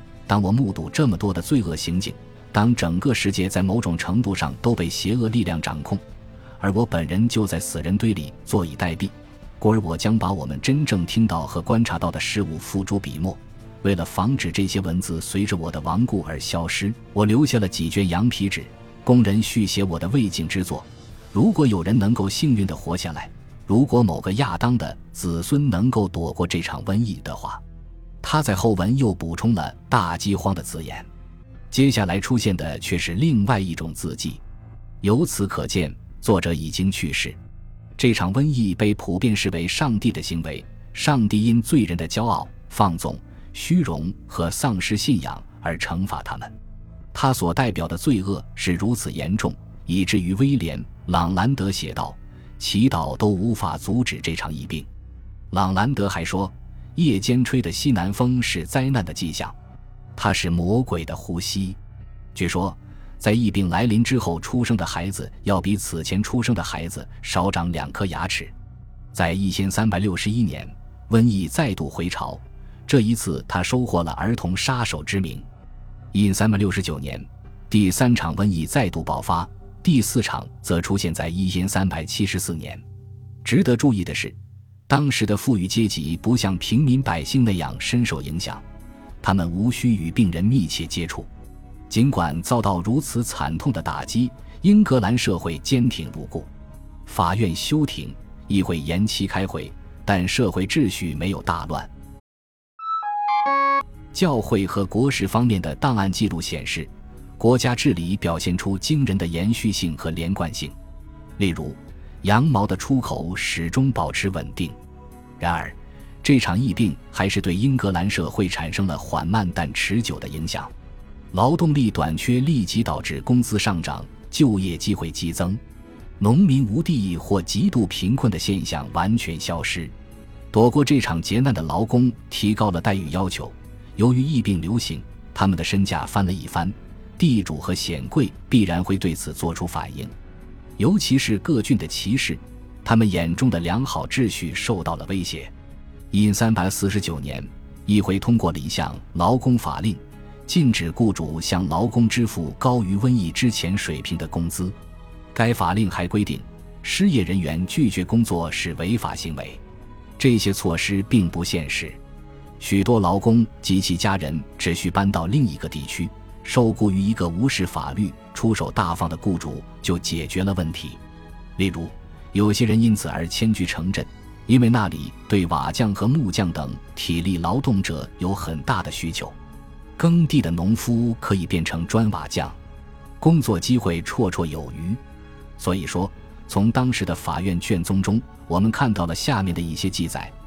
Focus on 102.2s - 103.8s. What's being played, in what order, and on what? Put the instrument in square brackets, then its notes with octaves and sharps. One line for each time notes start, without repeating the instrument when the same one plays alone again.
[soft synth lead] E6
G#5
[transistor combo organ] C6 D6
C#4 C#5